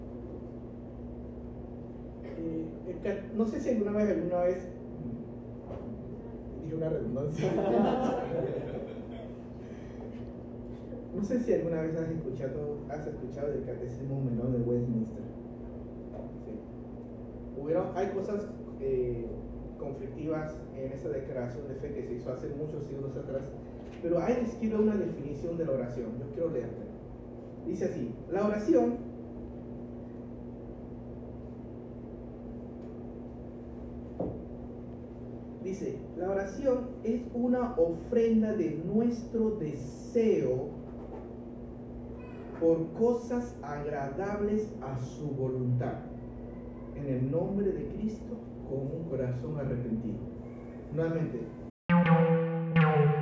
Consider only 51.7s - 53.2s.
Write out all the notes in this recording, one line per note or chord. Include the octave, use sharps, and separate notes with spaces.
F3
E3
E3
D#3
D3